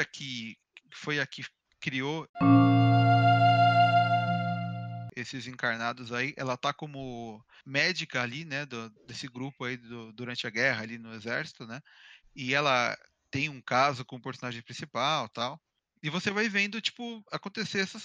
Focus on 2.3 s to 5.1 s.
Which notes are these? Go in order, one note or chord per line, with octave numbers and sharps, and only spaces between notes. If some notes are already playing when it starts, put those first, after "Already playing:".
A#2 F3 C#4 F5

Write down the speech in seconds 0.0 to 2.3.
que foi a que criou